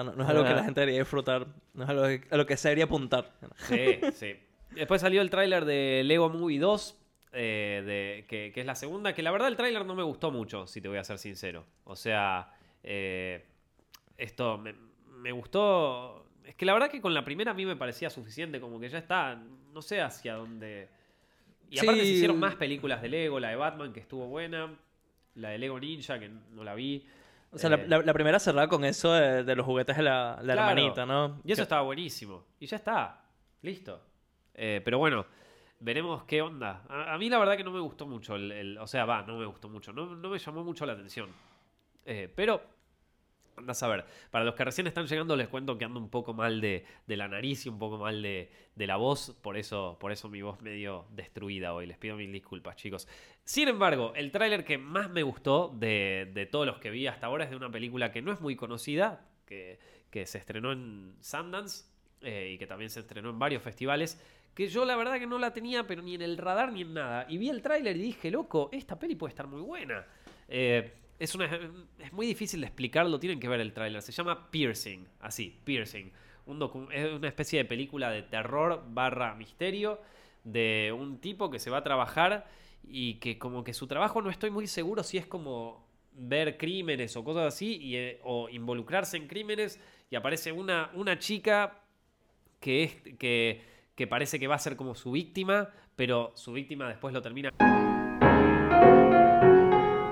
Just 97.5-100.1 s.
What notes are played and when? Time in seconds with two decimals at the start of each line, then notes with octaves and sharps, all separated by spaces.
97.60 B2 G#3 D#4 G#5
98.21 D#2 C#3 G#3 D#4 G#4
98.71 F4
98.81 C#3 F3 A#3 F#4
99.11 F4
99.41 C#3 F#3 C#4 F#4
99.72 G#4